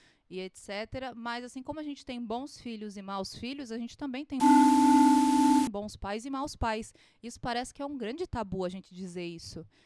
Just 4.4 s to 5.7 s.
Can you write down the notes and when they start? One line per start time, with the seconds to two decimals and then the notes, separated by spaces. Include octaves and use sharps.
4.41 C4 D4 D#4 A5